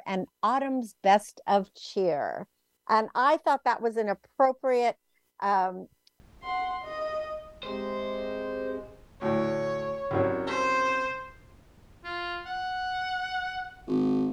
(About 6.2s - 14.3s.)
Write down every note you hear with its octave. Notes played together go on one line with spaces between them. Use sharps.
F#5 C6
D#5
C3 G#3 C5
D2 A2 C#5
C2 F#2 C#5
C5
F4
F#5
G#1